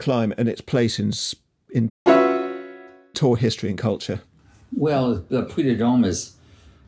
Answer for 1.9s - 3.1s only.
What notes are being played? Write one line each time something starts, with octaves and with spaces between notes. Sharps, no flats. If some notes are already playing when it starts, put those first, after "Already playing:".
C#4 F4 F#4 B4 C#5 E5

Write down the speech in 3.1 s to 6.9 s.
tour history and culture. Well, the Puy de Dôme is